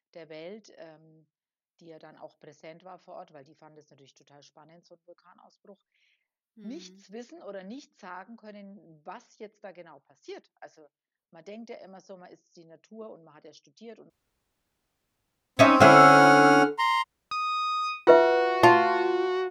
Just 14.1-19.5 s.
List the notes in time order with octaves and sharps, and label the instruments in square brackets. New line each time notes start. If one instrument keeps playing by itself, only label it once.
[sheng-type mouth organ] C4 [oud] C#4 D#4 E5
[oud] D3 C4 E4 [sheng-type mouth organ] C#4 F#5 F6
[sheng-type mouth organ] A#5 C6
[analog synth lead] D#6
[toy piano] F4 B4 E5 [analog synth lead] F#4
[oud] F4 [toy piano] A5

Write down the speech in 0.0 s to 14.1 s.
der Welt, ähm, die ja dann auch präsent war vor Ort, weil die fanden es natürlich total spannend, so ein Vulkanausbruch, mhm. nichts wissen oder nichts sagen können, was jetzt da genau passiert. Also man denkt ja immer so, man ist die Natur und man hat ja studiert und